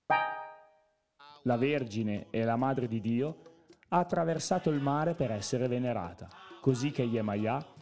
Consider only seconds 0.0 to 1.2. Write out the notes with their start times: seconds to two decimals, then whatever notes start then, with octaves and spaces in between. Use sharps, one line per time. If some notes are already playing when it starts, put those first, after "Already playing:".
0.10 D#5 G5 G#5 A#5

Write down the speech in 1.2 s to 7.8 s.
La Vergine e la Madre di Dio ha attraversato il mare per essere venerata, così che Yemaya